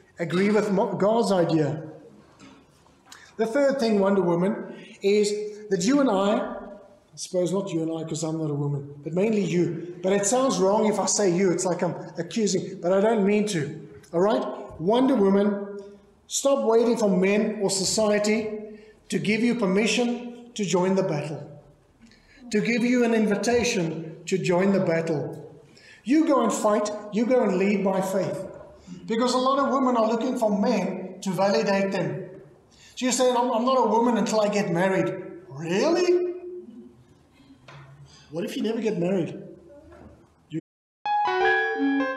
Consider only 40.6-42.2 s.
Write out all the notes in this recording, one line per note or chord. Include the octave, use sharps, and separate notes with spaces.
G#5
F#4 B5
A4 G5 G#6
C#4
C5